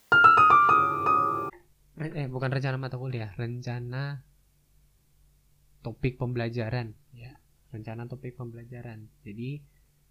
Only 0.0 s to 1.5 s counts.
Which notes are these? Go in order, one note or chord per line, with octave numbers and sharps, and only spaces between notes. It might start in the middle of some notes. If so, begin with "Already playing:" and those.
F6
E6
D#6
D6
D#6
D#6